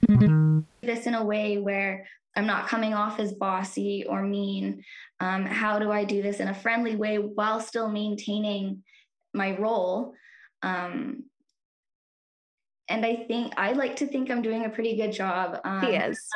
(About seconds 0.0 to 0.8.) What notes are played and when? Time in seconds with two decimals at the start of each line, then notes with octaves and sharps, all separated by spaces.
0.03 A#3
0.09 G#3
0.14 B2
0.20 G#3
0.26 D#3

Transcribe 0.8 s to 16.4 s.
this in a way where I'm not coming off as bossy or mean? Um, how do I do this in a friendly way while still maintaining my role? Um, and I think I like to think I'm doing a pretty good job. Um, he is.